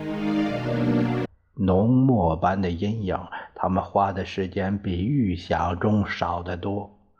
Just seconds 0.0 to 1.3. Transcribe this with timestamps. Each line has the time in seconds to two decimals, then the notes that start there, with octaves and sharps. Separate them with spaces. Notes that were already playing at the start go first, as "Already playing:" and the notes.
Already playing: D#3 G#3 D#4
0.13 D5 F5
0.44 B2 F#3 A#3 D4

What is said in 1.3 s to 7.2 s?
浓墨般的阴影，他们花的时间比预想中少得多。